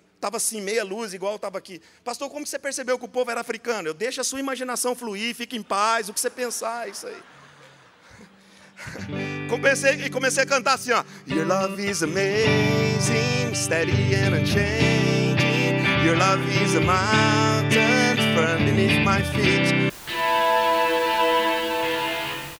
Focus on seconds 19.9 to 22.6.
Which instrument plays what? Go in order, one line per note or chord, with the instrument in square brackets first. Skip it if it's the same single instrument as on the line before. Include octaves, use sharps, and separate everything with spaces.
[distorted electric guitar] A3 [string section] E4 B4 A5
[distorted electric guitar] C#3 F4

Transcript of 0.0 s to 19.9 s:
Estava assim, meia luz, igual estava aqui. Pastor, como você percebeu que o povo era africano? Eu deixo a sua imaginação fluir, fique em paz, o que você pensar, é isso aí. Comecei, e comecei a cantar assim, ó. Your love is amazing, steady and unchanging. Your love is a mountain firm beneath my feet.